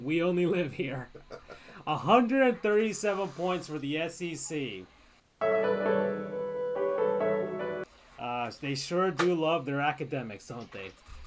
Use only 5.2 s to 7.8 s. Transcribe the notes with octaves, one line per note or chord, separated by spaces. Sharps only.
A4 C#5 E5
E5
B4 D5
B4
D5
A4 C#5
B4
B4
G4 B4 C#5
A4 B4 C#5
A4 C#5 E5
F#4
B4 D5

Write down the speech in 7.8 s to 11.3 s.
Uh, they sure do love their academics, don't they?